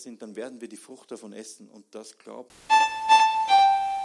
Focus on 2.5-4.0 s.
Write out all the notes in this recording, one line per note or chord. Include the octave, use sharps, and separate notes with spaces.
A5
A5
G5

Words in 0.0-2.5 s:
sind, dann werden wir die Frucht davon essen. Und das, glaub